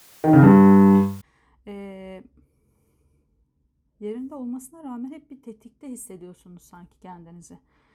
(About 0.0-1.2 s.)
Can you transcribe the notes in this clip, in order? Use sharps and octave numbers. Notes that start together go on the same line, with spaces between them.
D#3
C#3
G2